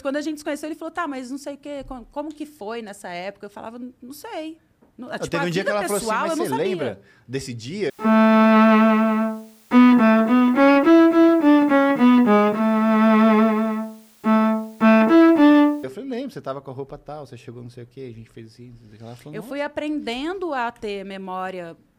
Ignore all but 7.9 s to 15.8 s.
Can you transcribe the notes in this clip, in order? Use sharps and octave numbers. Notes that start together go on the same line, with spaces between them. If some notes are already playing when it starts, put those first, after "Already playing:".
A3
B3
A3
B3
C#4
E4
E4
D4
C#4
B3
G#3
A3
A3
A3
E4
D4